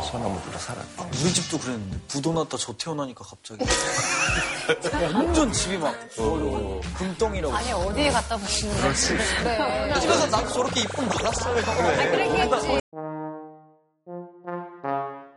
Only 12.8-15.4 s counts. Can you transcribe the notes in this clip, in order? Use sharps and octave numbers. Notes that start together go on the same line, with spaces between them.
D#3
F3
F3
C#3